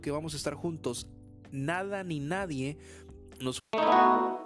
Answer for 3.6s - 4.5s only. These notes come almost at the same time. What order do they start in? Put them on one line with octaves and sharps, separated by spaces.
A3 D#4 E4 B3 F#4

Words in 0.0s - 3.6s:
que vamos a estar juntos, nada ni nadie nos